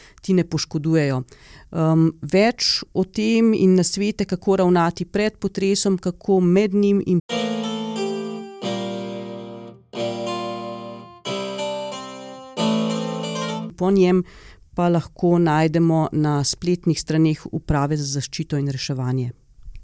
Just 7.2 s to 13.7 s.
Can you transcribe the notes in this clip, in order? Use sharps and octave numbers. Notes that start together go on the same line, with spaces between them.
A2 E3 A#3 A#4
A4
G4
C2 A#2 G3 A#3
C2 A#2 G3
F4
C2 C3 G3 E4
D4
C4
A1 A2 E3 A3 D4
C4
D4
C5
A#4
A4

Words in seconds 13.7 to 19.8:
po njem, pa lahko najdemo na spletnih straneh Uprave za zaščito in reševanje